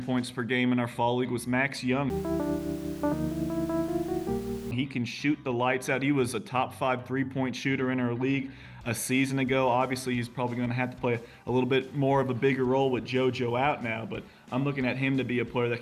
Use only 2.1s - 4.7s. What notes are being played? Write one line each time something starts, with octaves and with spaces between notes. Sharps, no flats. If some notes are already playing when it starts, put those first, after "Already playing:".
Already playing: D#2 D#3 F#3 G4
E4
D4
D4
D2 D3 F3 A#3 D#4
E4
E4
E4
F4
F#4
C2 B2 G3 A#3 G4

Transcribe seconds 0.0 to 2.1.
points per game in our fall league was Max Young.